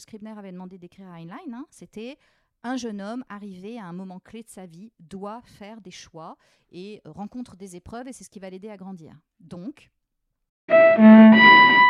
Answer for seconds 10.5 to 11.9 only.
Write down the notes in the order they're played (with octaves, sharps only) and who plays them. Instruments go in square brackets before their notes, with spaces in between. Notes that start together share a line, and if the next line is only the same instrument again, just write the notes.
[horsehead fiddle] E5
A3
B5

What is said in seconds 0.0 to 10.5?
Scribner avait demandé d'écrire à Heinlein. Hein. C'était un jeune homme arrivé à un moment clé de sa vie doit faire des choix et rencontre des épreuves et c'est ce qui va l'aider à grandir. Donc,